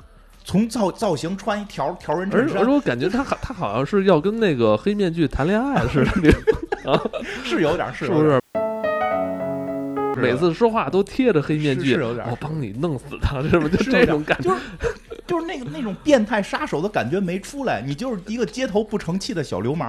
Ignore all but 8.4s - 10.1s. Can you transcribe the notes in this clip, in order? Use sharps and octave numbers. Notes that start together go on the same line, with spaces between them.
A3 E5
A3 D#5
F#5
F#2 E5
C#3 E5
C#3 E5
G#4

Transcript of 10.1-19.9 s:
每次说话都贴着黑面具，是是有点我帮你弄死他，是不是？就是这种感觉。就是就是那个那种变态杀手的感觉没出来，你就是一个街头不成器的小流氓。